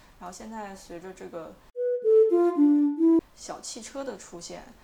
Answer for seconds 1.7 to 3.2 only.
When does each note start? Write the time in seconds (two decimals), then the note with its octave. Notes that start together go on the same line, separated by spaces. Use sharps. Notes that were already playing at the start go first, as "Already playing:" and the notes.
1.77 B4
2.03 A4
2.31 F4
2.57 D4
2.98 E4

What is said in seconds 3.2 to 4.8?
小汽车的出现，